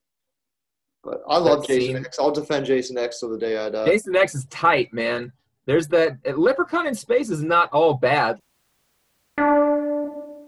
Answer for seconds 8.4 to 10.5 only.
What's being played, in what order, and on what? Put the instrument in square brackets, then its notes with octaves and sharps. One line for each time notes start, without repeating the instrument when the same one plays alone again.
[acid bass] D4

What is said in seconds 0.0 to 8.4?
but I love That Jason scene- X. I'll defend Jason X till the day I die. Jason X is tight, man. There's that Leprechaun in space is not all bad.